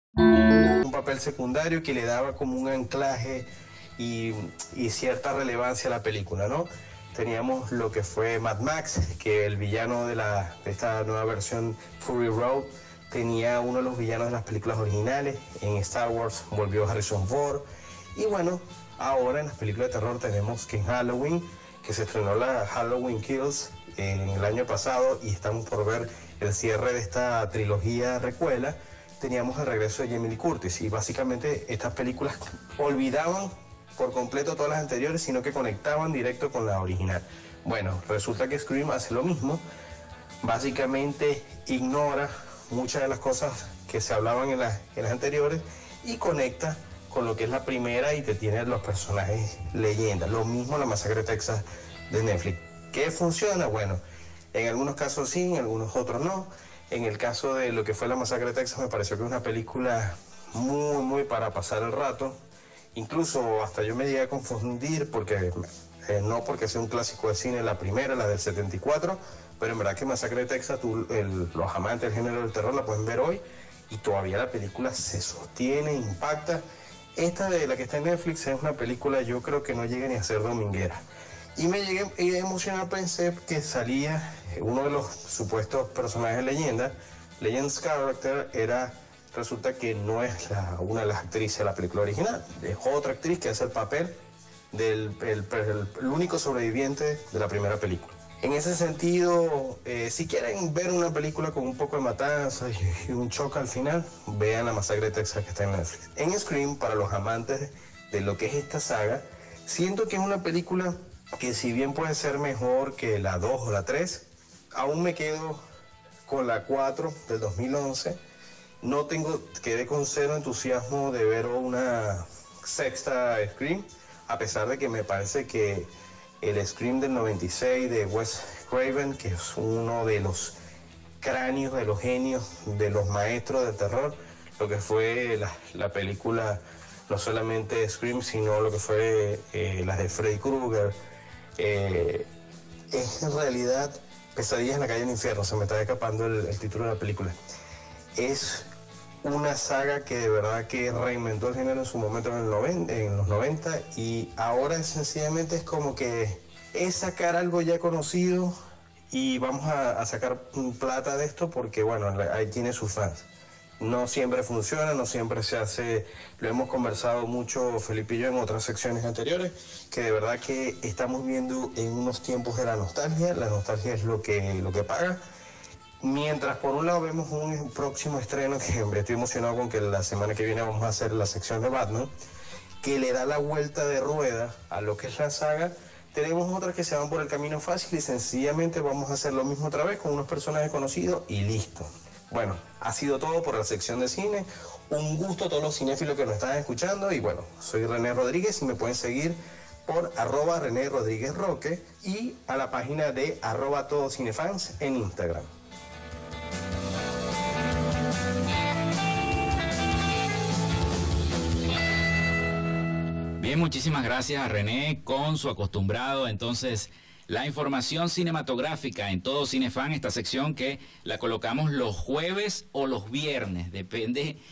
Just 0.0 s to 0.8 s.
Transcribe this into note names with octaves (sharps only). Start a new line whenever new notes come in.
D#2 A3 F4 B5
C#4 E4
A4
F#4 A#4 F#5